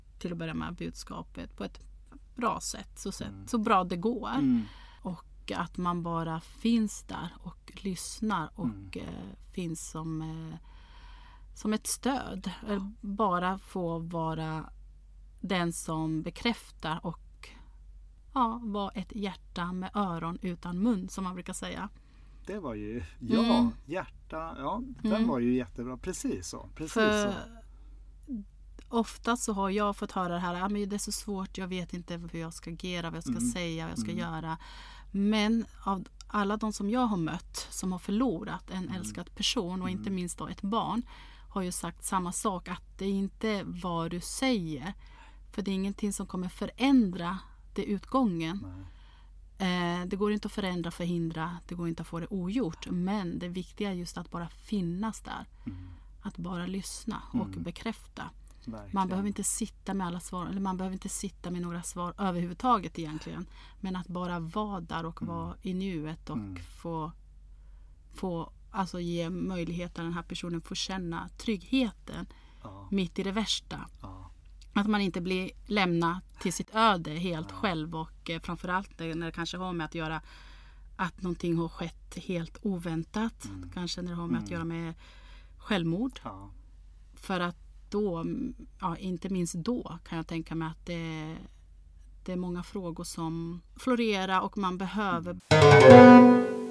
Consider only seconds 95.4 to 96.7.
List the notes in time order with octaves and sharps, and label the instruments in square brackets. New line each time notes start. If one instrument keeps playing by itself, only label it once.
[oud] D#3
D3
C#3
C3
[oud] B2 [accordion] B3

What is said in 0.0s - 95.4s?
till att börja med budskapet på ett bra sätt, så, sätt, mm. så bra det går. Mm. Och att man bara finns där och lyssnar och mm. äh, finns som, äh, som ett stöd. Bara få vara den som bekräftar och ja, var ett hjärta med öron utan mun som man brukar säga. Det var ju, ja, mm. hjärta, ja, den mm. var ju jättebra. Precis så. Precis För, så. Ofta så har jag fått höra det här, ah, men det är så svårt, jag vet inte hur jag ska agera, vad jag ska mm. säga, vad jag ska mm. göra. Men av alla de som jag har mött som har förlorat en mm. älskad person och inte mm. minst då ett barn har ju sagt samma sak, att det är inte vad du säger. För det är ingenting som kommer förändra det utgången. Eh, det går inte att förändra, förhindra, det går inte att få det ogjort. Men det viktiga är just att bara finnas där. Mm. Att bara lyssna och mm. bekräfta. Verkligen. Man behöver inte sitta med alla svar, eller man behöver inte sitta med några svar överhuvudtaget egentligen. Men att bara vara där och mm. vara i nuet och mm. få, få alltså ge möjlighet att den här personen får känna tryggheten ja. mitt i det värsta. Ja. Att man inte blir lämnad till sitt öde helt ja. själv och eh, framförallt när det kanske har med att göra att någonting har skett helt oväntat. Mm. Kanske när det har med mm. att göra med självmord. Ja. För att då, ja, inte minst då kan jag tänka mig att det, det är många frågor som florerar och man behöver Mm.